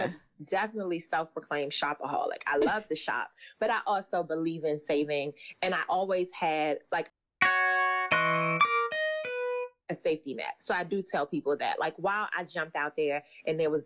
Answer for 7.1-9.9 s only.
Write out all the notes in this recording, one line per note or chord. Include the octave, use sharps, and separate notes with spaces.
F#4 C#5
E3 D#5 C6 C#6 F#6
A#4 D6
D#5
B4